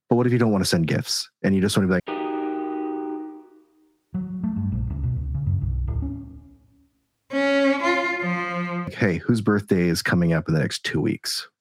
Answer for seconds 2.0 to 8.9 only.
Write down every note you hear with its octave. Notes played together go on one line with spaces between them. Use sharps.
D#4 F#4 G4 A#4
F#3
A3
G2
A#1
C#2
B2
C#2
C#3
F#2
B1
D1
C#4
C#4
F4
F3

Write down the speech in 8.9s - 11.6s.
like, hey, whose birthday is coming up in the next two weeks?